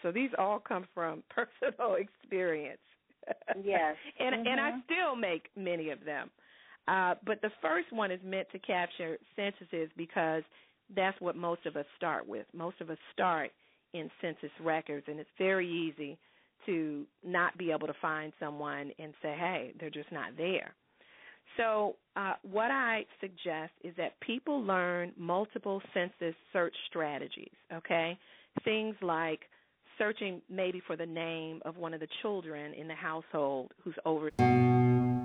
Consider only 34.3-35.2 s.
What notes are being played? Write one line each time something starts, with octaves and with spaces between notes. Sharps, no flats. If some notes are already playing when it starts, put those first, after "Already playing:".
B2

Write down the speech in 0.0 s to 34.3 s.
So these all come from personal experience. Yes. and and I Mhm. still make many of them. Uh, but the first one is meant to capture censuses because that's what most of us start with. Most of us start in census records, and it's very easy to not be able to find someone and say, hey, they're just not there. So uh, what I suggest is that people learn multiple census search strategies, okay? Things like searching maybe for the name of one of the children in the household who's over